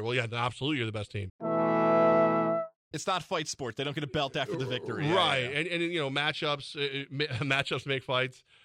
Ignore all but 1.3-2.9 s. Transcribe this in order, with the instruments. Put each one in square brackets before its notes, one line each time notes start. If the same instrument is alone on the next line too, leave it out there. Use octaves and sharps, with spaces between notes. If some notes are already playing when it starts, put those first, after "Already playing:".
[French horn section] B2 E3 A3 [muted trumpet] E5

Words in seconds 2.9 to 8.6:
It's not fight sport. They don't get a belt after the victory. Right? yeah, yeah. And and you know matchups uh, matchups make fights,